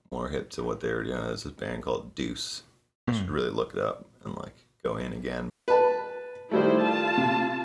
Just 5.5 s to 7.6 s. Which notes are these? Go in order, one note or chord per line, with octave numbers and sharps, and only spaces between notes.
B4 A5
D#3 G3 A3 E4 C5
F4 A5
C3